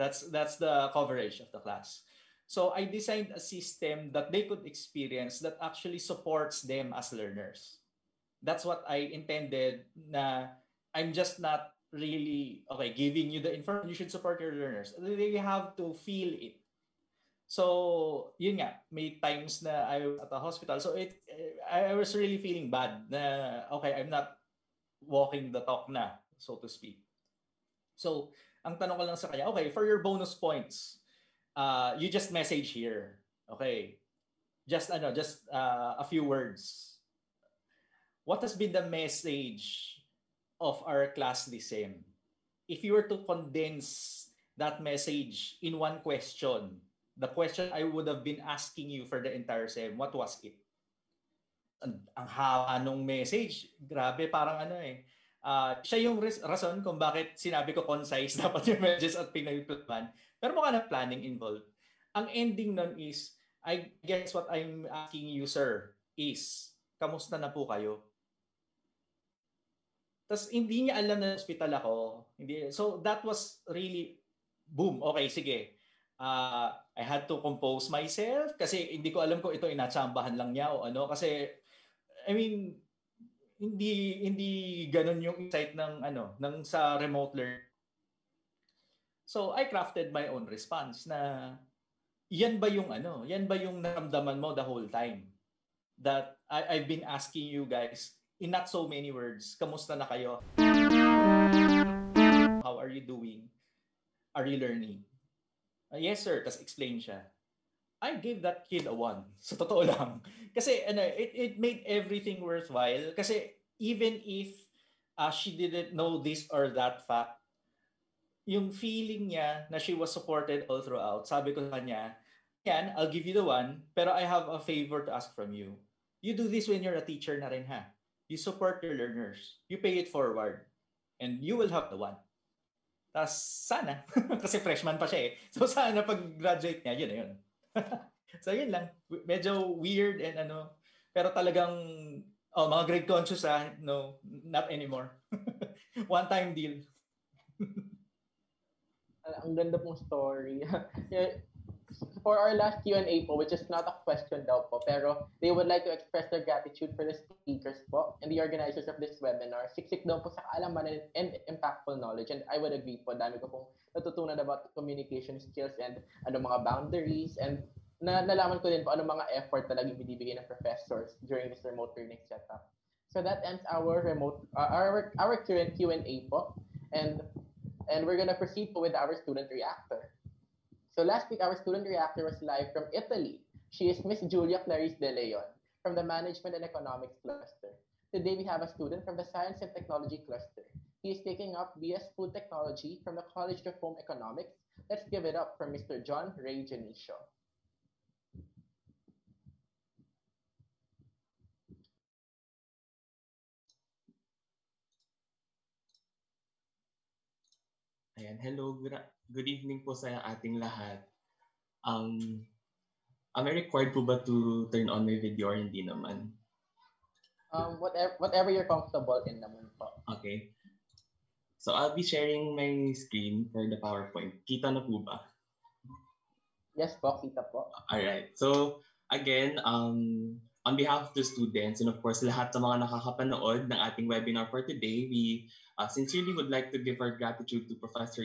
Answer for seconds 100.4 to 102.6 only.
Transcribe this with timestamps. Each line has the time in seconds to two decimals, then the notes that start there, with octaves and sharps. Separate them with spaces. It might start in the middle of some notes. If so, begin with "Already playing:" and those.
100.58 A3 D#4
100.74 D4
100.90 A#3 D#4
101.22 G3
101.53 D#4
101.68 D4
102.16 A3 D#4
102.32 D4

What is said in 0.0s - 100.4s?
That's that's the coverage of the class. So I designed a system that they could experience that actually supports them as learners that's what I intended na I'm just not really okay giving you the information you should support your learners they have to feel it. So yun nga may times na I was at the hospital. So it I was really feeling bad na okay I'm not walking the talk na so to speak. So ang tanong ko lang sa kanya okay for your bonus points uh you just message here okay? Just ano just uh, a few words. What has been the message of our class this sem? If you were to condense that message in one question, the question I would have been asking you for the entire sem, what was it? Ang, ang haba nung message, grabe, parang ano eh. Uh, siya yung res- rason kung bakit sinabi ko concise dapat yung messages at pinag-plan. Pero mukha na planning involved. Ang ending nun is, I guess what I'm asking you, sir, is, kamusta na po kayo? Tapos hindi niya alam na hospital ako. Hindi, so that was really, boom, okay, sige. Uh, I had to compose myself kasi hindi ko alam kung ito inatsambahan lang niya o ano. Kasi, I mean, hindi hindi ganun yung insight ng ano ng sa remote learn. So I crafted my own response na yan ba yung ano, yan ba yung naramdaman mo the whole time? That I, I've been asking you guys in not so many words, kamusta na kayo?